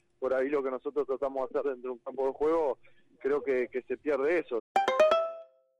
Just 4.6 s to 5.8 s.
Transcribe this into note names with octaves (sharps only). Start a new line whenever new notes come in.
G5
C5
D#5
E5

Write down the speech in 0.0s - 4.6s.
por ahí lo que nosotros tratamos de hacer dentro de un campo de juego, creo que, se pierde eso.